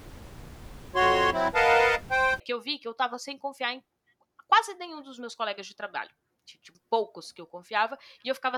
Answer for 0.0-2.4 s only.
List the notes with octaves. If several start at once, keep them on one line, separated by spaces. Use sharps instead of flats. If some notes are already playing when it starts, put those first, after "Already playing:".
F2 F#4 C#5 C6
F#3 C4 E4
A#4 B4 D#5 F5 F#5 A5
C5 G5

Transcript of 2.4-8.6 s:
que eu vi que eu estava sem confiar em quase nenhum dos meus colegas de trabalho. Tipo, poucos que eu confiava, e eu ficava